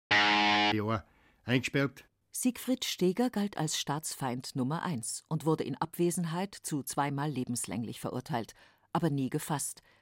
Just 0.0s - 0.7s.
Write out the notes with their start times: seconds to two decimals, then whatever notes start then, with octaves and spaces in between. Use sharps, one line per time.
0.11 G#2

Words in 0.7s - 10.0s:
Jahre eingesperrt. Siegfried Steger galt als Staatsfeind Nummer eins und wurde in Abwesenheit zu zweimal lebenslänglich verurteilt, aber nie gefasst,